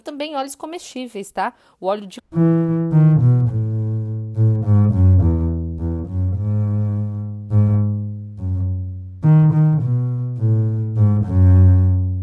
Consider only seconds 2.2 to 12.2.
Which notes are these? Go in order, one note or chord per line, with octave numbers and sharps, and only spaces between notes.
E3
D#3
B2
A2
A2
G#2
F#2
E2
E2
F#2
G#2
G#2
F#2
D#3
D#3
B2
A2
G#2
F#2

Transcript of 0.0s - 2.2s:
também óleos comestíveis, tá? O óleo de